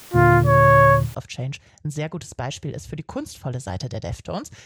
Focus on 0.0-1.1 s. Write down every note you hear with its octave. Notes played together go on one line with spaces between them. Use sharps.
D#2 A#2 D3 F4
C#5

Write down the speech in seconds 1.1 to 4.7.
of Change ein sehr gutes Beispiel ist für die kunstvolle Seite der Deftones,